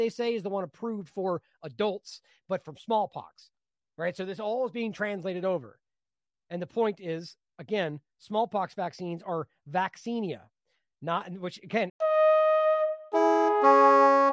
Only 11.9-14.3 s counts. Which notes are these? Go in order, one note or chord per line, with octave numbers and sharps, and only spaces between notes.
D#5
E4 G#4
C#4